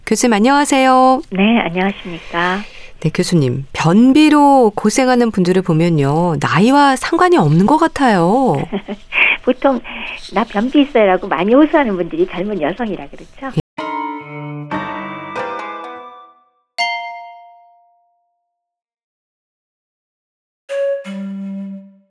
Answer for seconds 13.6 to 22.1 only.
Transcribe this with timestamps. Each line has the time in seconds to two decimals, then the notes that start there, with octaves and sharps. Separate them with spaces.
13.78 D4 D#4 A4 A#4 B5 C6
14.21 D3
14.71 G1 D#4 E4 A4 C#6 D6 G6 A#6
15.36 G3 G#3 A#3 B4 C5
15.59 G#3
15.84 B3
16.78 F5 A#5 C7 G7
20.69 C#5
21.05 G3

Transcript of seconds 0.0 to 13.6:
교수님 안녕하세요. 네, 안녕하십니까. 네, 교수님. 변비로 고생하는 분들을 보면요. 나이와 상관이 없는 것 같아요. 보통 나 변비 있어요라고 많이 호소하는 분들이 젊은 여성이라 그렇죠.